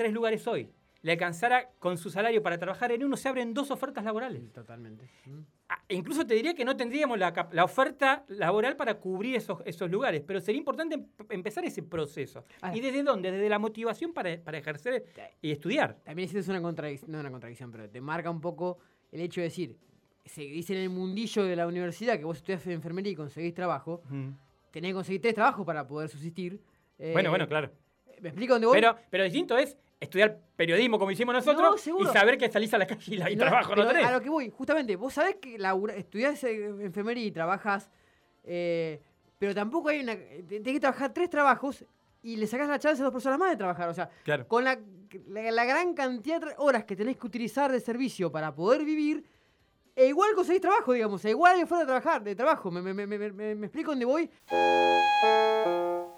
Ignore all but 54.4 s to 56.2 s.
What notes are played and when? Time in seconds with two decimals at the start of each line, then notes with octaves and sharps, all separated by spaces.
54.52 F2 G#5
55.22 A3
55.65 F3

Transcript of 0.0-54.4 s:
tres lugares hoy le alcanzara con su salario para trabajar en uno, se abren dos ofertas laborales. Totalmente. Mm. Ah, e incluso te diría que no tendríamos la, la oferta laboral para cubrir esos, esos lugares, pero sería importante em- empezar ese proceso. Ah. ¿Y desde dónde? Desde la motivación para, para ejercer y estudiar. También es una contradicción, no una contradicción, pero te marca un poco el hecho de decir, se dice en el mundillo de la universidad que vos estudias enfermería y conseguís trabajo, tenés que conseguir tres trabajos para poder subsistir. Eh, Bueno, bueno, claro. ¿Me explico dónde voy? Pero, pero distinto es estudiar periodismo como hicimos No, nosotros y saber que salís a la calle y, la- y No, trabajo no tenés. A lo que voy, justamente, vos sabés que labura- estudiás eh, enfermería y trabajas, eh, pero tampoco hay una. te- Tenés que trabajar tres trabajos y le sacás la chance a dos personas más de trabajar. O sea, Claro. con la, la- la gran cantidad de horas que tenés que utilizar de servicio para poder vivir, e igual conseguís trabajo, digamos, e igual que fuera de trabajar, de trabajo. Me, me, me, me, me- explico dónde voy.